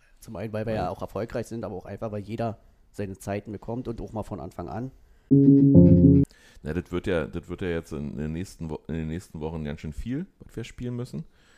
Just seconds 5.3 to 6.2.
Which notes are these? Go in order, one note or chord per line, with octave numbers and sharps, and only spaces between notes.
C#3
C#3
C#3
F2
F2
C#3